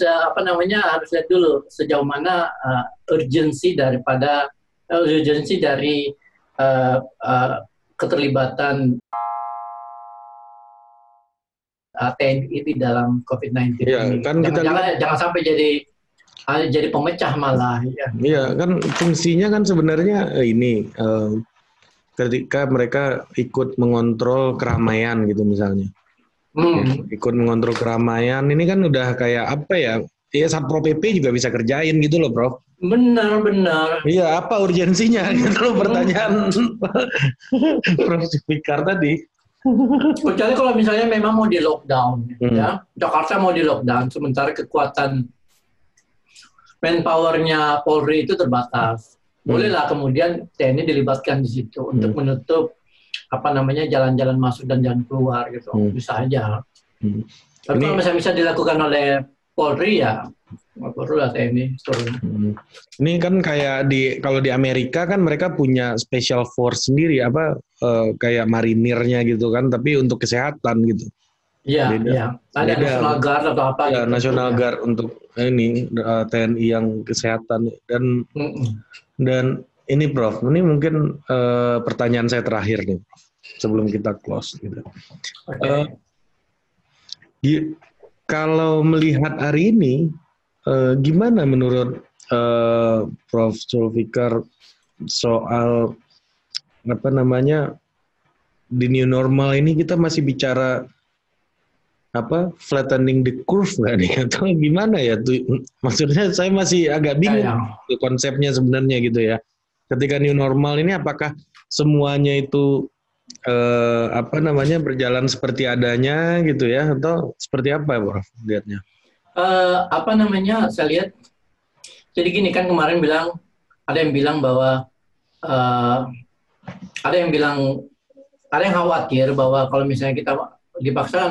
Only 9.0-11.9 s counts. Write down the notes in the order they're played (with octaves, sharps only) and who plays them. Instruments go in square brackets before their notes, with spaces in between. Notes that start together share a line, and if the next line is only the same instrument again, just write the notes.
[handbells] F5 G#5 A#5 C6 D6 E6